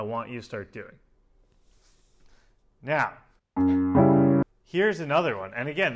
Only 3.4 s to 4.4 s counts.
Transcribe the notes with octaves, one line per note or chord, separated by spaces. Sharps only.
F#2
C#3 G3 C#4 E4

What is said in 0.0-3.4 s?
want you to start doing. Now,